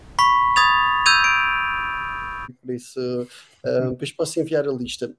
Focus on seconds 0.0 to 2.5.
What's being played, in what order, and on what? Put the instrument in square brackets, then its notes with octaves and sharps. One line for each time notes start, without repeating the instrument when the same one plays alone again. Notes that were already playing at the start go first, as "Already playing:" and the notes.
[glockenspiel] B5 C#6 B6
B5 D#6 G#6 A6 F7
E6 G6 G#6 D#7 F7
D7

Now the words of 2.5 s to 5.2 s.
por isso uh, depois posso enviar a lista.